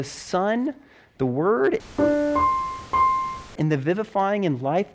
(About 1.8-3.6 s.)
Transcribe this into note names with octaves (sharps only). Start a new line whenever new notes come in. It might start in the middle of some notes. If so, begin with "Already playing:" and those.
D4
C6
C6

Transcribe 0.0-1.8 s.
Son, the Word,